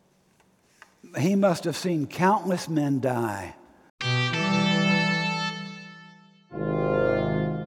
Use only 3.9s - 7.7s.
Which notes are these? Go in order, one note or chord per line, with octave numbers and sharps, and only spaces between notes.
B2 G4
E3 G3 A4
G#1 C3 F4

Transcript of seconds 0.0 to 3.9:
He must have seen countless men die,